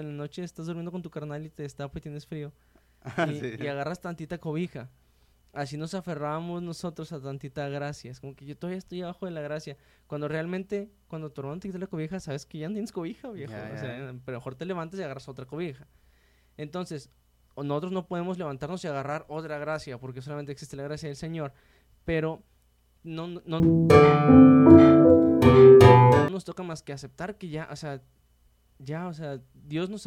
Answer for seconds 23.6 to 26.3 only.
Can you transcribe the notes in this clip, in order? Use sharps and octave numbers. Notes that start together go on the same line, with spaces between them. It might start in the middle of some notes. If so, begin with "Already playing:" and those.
Already playing: E3
D3 A4
C4
E4
B4
C3 B3
B2 F#4
D3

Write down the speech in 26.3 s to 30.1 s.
nos toca más que aceptar que ya, o sea, ya, o sea, Dios nos